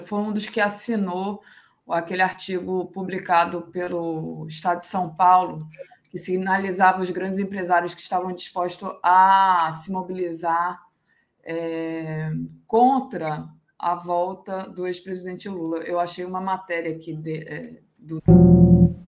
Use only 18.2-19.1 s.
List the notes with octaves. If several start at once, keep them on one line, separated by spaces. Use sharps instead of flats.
E1 F3 F#3